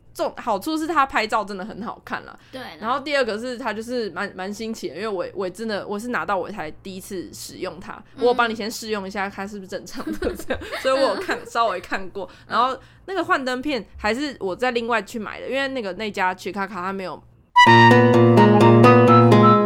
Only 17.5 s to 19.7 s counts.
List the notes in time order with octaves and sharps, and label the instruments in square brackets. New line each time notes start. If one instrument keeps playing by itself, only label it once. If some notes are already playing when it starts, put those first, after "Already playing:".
[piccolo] B5
[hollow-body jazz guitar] A#2 [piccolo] A#5
[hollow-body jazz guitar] B3
A#2
[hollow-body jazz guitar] G#3 [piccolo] A#5
[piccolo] G#5
[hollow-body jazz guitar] A#2 [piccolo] A#5
[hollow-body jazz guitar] B3 [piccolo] D#6
[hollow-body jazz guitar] A#2 [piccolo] E6
[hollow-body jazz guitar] G#3
[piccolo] E6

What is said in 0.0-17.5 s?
重好处是它拍照真的很好看了，对。然后第二个是它就是蛮蛮新奇的，因为我我真的我是拿到我才第一次使用它，嗯、我帮你先试用一下，看是不是正常的这样， 所以我有看稍微看过。然后那个幻灯片还是我在另外去买的，因为那个那家曲卡卡它没有